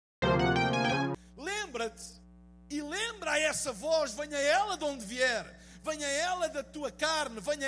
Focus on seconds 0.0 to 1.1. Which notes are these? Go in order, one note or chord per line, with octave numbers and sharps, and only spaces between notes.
D2 C3 F3 A#3 C5
F#5
G5
G#5
G5
C#3 F3 G#5